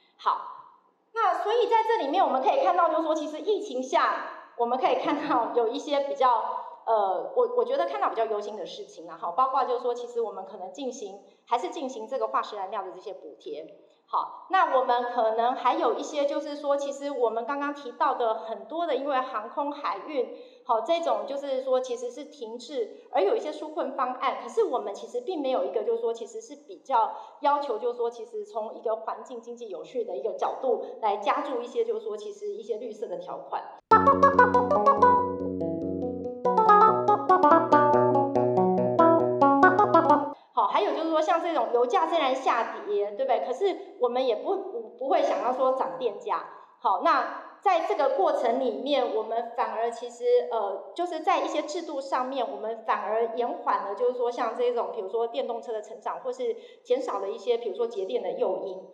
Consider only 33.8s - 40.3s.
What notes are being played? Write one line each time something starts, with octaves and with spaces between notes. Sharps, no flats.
F#2 A4
C#5
F#2
C#5
F#2
B4
B3 B4
D5
G#3
C#5
F#2 B4
F#2
F#2
E3
F#2
B3
B3
F#3 B4
A4
F#3 G#4
A4
B2
C#4 G#4
C#4 F#4
D4
B2 E4
B2 D4
B2
C#4
B2
F#3
B2
B2 E4
B2
C#4
B2 F#4
G#4
B2
E4
C#4 D4